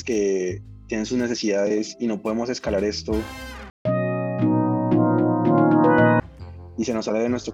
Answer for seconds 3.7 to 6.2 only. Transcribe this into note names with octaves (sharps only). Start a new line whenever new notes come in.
B2 F#3 C#4 D#5
A#2 F#3 B3 D#4
A#2 F3 B3 D#4 F4
D#4
D#3 A#3 C#4 F4
D#4
D#4
B4
A#2 F3 A#3 D#5